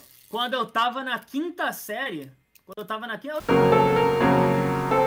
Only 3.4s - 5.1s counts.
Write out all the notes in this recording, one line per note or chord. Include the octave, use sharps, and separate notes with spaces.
F2 C#3 F#3 A#3 A#4
A4
A#4
F2 C#3 F#3 A#3
C4 A4